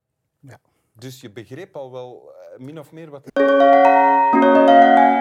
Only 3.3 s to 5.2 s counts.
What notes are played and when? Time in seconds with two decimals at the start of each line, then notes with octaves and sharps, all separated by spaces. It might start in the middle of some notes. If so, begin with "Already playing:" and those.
3.36 C#4 G#4 C#5
3.48 C#5
3.60 F5
3.73 F#5
3.85 A#5
4.33 A#3 C#4 F#4
4.42 C#5
4.55 D#5
4.68 F5
4.82 F#5
4.97 G#5